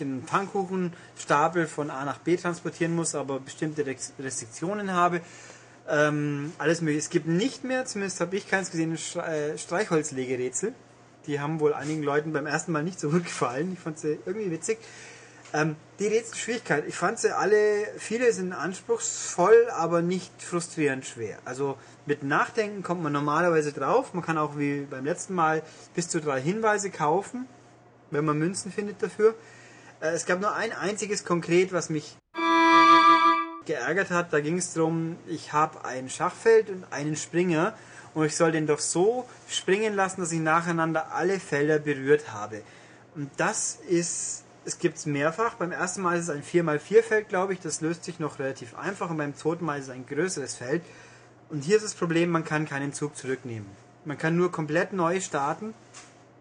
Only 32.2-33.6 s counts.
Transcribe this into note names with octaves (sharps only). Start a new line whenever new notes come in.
E4 D6